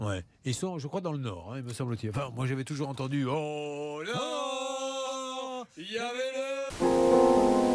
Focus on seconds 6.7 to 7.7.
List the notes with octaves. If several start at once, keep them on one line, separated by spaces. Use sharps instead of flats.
F3 C4 G#4 A#4
B3 C4 A4 C5
G#3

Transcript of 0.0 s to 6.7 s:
Ouais. Ils sont, je crois, dans le Nord, hein, il me semble-t-il. Enfin, moi, j'avais toujours entendu Oh là Il y avait le